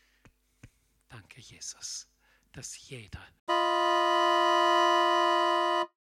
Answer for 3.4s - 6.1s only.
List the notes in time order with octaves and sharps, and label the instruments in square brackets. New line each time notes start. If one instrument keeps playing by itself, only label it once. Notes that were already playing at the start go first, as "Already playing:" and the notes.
[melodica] F4 D#5 B5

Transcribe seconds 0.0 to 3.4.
Danke, Jesus, dass jeder